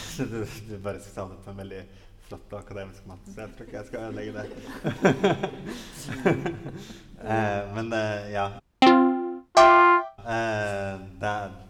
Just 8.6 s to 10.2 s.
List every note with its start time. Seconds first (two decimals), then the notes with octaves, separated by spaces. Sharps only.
8.82 C4 F4
9.57 F4 E5 G5 D6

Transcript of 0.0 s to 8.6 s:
du, du bare sa det på en veldig flott akademisk matte, så jeg tror ikke jeg skal ødelegge det. eh, men eh, ja.